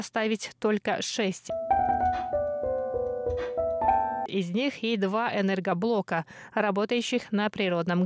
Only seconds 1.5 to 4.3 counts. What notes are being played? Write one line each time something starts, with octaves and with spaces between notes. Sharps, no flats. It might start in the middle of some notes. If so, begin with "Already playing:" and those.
Already playing: E5
G5
F#5
G5
F#5
D5
C5
B4
B4
E5
A5
G5